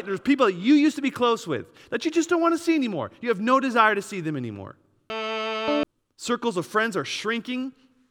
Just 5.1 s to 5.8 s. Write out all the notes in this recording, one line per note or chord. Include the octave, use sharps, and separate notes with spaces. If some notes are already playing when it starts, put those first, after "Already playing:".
Already playing: A3
D4